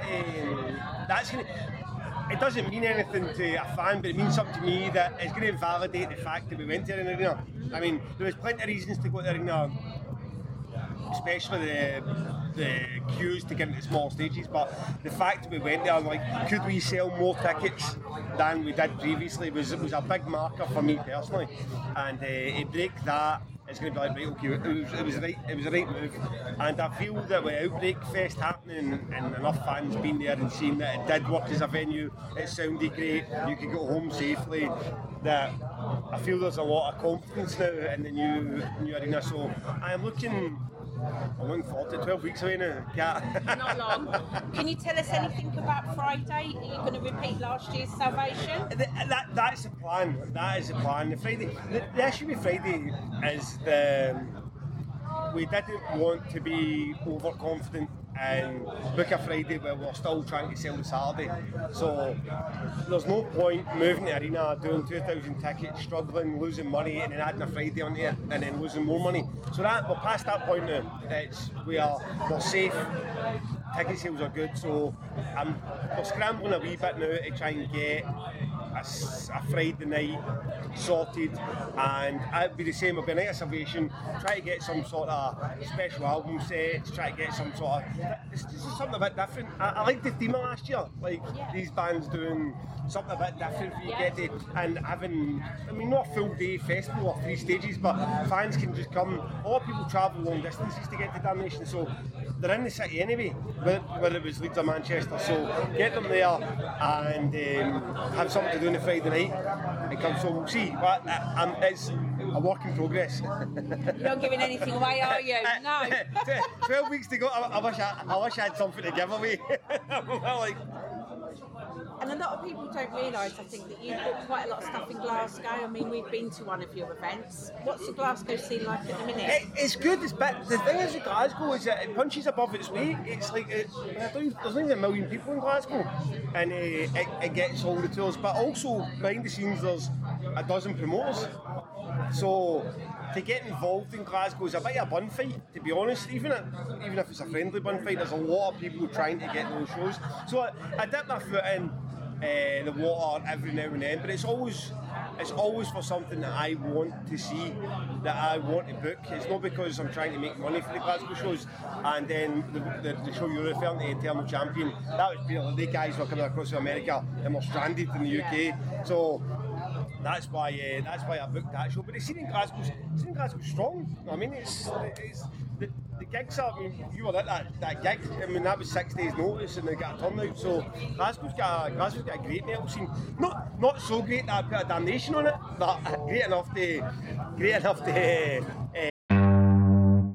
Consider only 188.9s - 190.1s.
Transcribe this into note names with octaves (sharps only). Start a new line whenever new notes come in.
G2